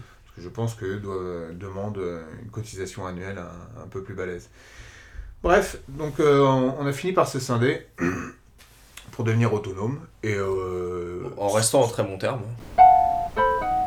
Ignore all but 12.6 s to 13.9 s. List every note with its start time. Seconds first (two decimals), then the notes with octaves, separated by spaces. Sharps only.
12.78 F5 F#5 A5
13.36 A4 C5 B5
13.61 D#4 F#5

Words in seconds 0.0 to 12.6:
Parce que je pense qu'eux demandent une cotisation annuelle un, un peu plus balèze. Bref, donc euh, on, a fini par se scinder pour devenir autonome. Et, euh, en restant en très bon terme.